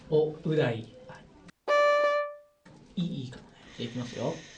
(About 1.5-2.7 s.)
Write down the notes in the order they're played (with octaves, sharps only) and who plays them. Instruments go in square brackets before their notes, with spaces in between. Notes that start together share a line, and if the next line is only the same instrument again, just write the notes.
[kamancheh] D5